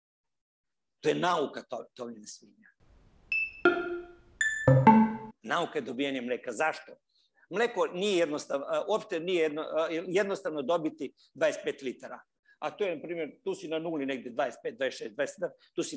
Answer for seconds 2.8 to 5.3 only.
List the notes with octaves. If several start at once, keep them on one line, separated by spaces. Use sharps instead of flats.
E7
F4
A6
C3
A3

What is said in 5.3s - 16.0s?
Nauka je dobijanje mleka. Zašto? Mleko nije jednostavno, uopšte nije jedno, jednostavno dobiti 25 litara. A to je, na primjer, tu si na nuli negde 25, 26, 27, tu si